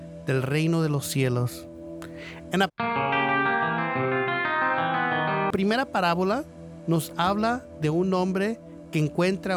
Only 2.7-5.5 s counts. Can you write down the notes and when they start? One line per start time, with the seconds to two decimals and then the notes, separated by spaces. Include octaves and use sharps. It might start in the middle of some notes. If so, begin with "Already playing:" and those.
2.80 A#3
2.96 C#3
3.12 G4
3.29 G4
3.46 A#3
3.62 E3
3.78 C4
3.95 C3
4.12 F4
4.28 F4
4.45 D#4
4.62 C4
4.78 E3
4.94 B3
5.12 D#3
5.27 G3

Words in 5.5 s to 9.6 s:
primera parábola nos habla de un hombre que encuentra